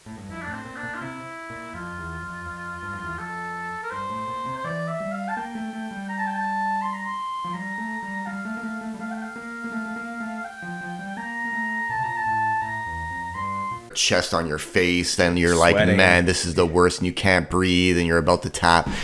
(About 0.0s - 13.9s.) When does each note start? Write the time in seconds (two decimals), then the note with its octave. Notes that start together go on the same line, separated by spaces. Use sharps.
0.06 A2
0.18 G2
0.29 F2 E4
0.42 A2 D4
0.52 C4
0.65 A#2
0.76 D4
0.83 A#2
0.95 F4
1.01 C3 E4
1.50 A#2
1.74 F2 F4
1.98 E2
2.23 F2
2.46 F2
2.83 G2
2.93 F2
3.04 E2
3.15 F2 A4
3.83 A#4
3.91 G2 C5
4.10 A2
4.28 A#2
4.46 C3
4.57 C5
4.64 E3 D5
4.88 E5
5.00 G3
5.12 F5
5.29 A5
5.36 A#3 G5
5.55 A3
5.73 A3
5.91 G3
6.09 A#5
6.18 A5
6.27 G5
6.35 A5
6.82 C6
6.94 A#5
7.05 C6
7.44 F3
7.54 G3 A#5
7.78 A3
8.03 G3
8.26 G3 F5
8.45 A3
8.57 A#3
8.63 A3
8.81 A3
8.94 G3
8.99 A3 F5
9.12 G5
9.23 F5
9.36 A#3
9.64 A#3
9.72 A3
9.86 A3
9.96 A#3
10.20 A3
10.44 G5
10.62 F3
10.81 F3
10.99 G3
11.17 A#3 A#5
11.45 A#3
11.53 A3
11.89 A#2 A5
11.97 C3
12.04 A#2 A#5
12.17 A5
12.26 A2
12.62 A2 A#5
12.86 E2
13.11 F2
13.35 G2 C6
13.71 A#2